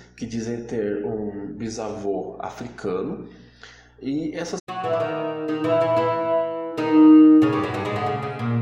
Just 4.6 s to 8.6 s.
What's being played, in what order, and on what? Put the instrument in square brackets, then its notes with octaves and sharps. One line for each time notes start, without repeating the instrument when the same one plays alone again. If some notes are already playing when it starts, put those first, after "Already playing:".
[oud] F#3 F#4
E3 E4
D4
D#3 D#4
D#3 D#4
E3 E4
E3 E4
E3 E4
D#3 D#4
C#3 C#4
G2 G3
F#2 F#3
G2 G3
G#2 G#3
D2 D3
C#3
C#3
A#2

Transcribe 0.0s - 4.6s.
que dizem ter um bisavô africano e essas